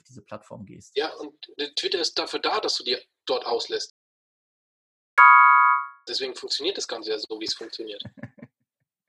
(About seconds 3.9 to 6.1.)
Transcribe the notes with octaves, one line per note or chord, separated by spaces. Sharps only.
B5 C#6 D#6 F6 G#6 C#7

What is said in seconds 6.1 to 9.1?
Deswegen funktioniert das Ganze ja so, wie es funktioniert.